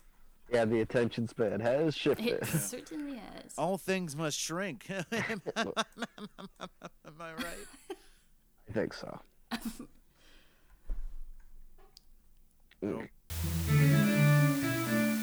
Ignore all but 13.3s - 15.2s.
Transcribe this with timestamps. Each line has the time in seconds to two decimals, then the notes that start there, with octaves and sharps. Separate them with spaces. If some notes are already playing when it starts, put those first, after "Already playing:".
Already playing: E2
13.44 E3
13.68 D3 A3
13.80 C#4
13.92 G#3 E4
14.03 D4
14.15 D3
14.39 C#4
14.62 B2 E4
14.86 A3 D4